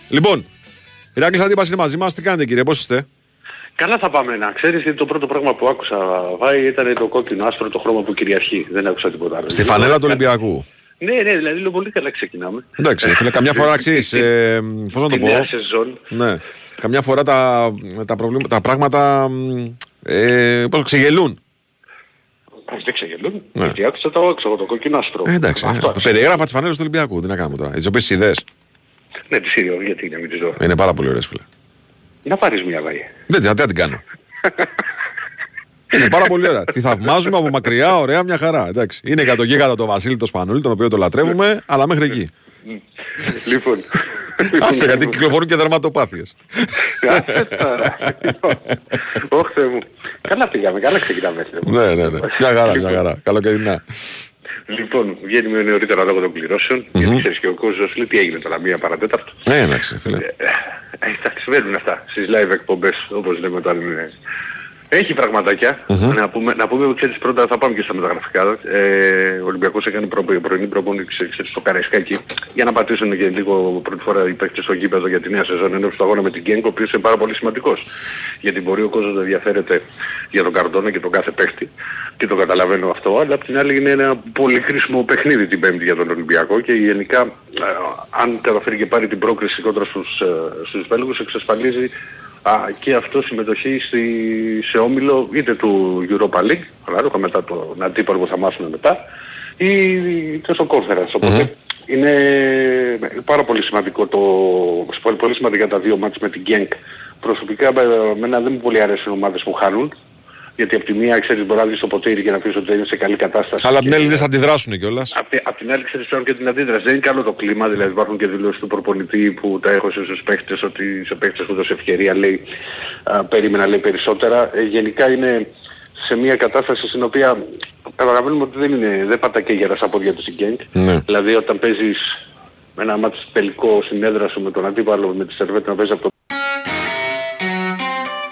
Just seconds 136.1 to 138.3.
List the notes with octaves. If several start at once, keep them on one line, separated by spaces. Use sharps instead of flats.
C#4
F2 D#4
E5 A#5
F#3
C4
D5